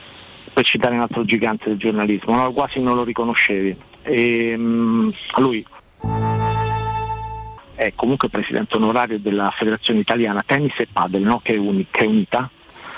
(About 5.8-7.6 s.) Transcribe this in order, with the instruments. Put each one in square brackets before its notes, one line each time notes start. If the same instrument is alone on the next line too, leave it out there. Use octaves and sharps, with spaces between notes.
[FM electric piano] A1 [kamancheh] A4 A5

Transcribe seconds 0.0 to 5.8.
per citare un altro gigante del giornalismo, no? quasi non lo riconoscevi. E, mm, lui